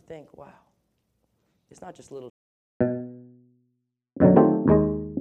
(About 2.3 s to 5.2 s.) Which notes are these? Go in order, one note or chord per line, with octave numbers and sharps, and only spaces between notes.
B2
F#2 B2 D3 F#3
D#3 F#3 A3 C4 F4 G4
D#2 G#3 D#5